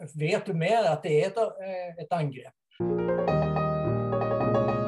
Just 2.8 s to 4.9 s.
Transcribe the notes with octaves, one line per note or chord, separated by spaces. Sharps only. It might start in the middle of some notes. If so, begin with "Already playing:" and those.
Already playing: A#1 A#2 F3 A#3
G#4
A#4
C5
C#5
D#2 D#3 G3 D#5
D#5
D#5
A#1 A#2 G3
C#5
D#5
C#5
C2 A#2 G#3 D#5
C#5
D#5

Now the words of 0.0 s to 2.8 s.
vet du med att det är ett, eh, ett angrepp